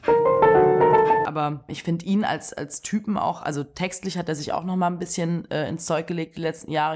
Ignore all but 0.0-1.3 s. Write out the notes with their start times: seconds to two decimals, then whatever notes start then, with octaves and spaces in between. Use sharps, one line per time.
0.08 A#4 A#5
0.25 C5 C6
0.42 A4 A5
0.55 F#4 F#5
0.80 A#4 A#5
0.93 A4 A5
1.10 A5